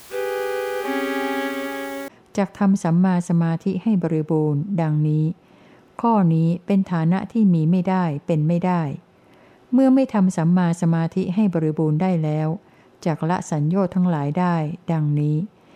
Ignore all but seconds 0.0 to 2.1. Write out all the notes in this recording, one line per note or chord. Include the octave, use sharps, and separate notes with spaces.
G4 G#4 B4
C4 C#4